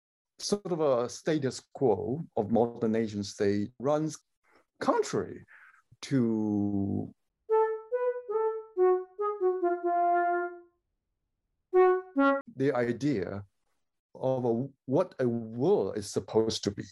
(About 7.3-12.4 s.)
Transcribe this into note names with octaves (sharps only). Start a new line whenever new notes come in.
A4
B4
G#4
A4
F#4
G#4
F#4
F4
F4
F#4
C#4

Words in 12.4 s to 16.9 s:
the idea of a, what a world is supposed to be.